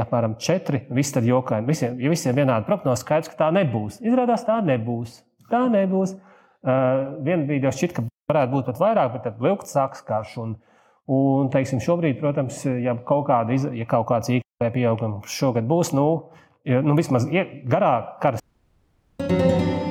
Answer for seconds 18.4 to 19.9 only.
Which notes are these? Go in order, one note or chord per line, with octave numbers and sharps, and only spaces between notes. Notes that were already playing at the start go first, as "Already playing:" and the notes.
C#4
F#3
C4
B3
D4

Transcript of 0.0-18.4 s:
apmēram 4. Visi tad jokaini. Visiem, ja visiem vienāda prognoze, skaidrs, ka tā nebūs. Izrādās, tā nebūs. Tā nebūs. Uh, Vienu brīdi jau šķiet, ka varētu būt pat vairāk, bet tad vilkt sāks karš. Un, un teiksim, šobrīd, protams, ja kaut, kāda, ja kaut kāds IKP pieaugums šogad būs, nu, ja, nu, vismaz garā kara